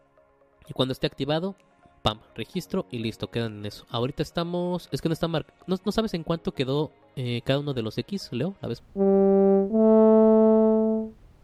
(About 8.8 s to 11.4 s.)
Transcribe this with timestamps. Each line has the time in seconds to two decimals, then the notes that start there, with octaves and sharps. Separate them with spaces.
8.97 G3
9.72 A3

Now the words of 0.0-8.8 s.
y cuando esté activado, Pam, registro y listo, quedan en eso. Ahorita estamos. Es que no está mar... ¿No, no sabes en cuánto quedó eh, cada uno de los X, Leo, la vez